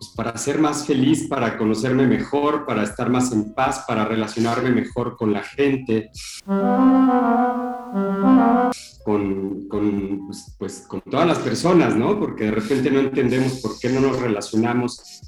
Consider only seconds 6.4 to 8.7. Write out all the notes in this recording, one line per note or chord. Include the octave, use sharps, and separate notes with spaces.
G3
B3
C4
C4
B3
A#3
B3
G3
G3
C4
A#3
B3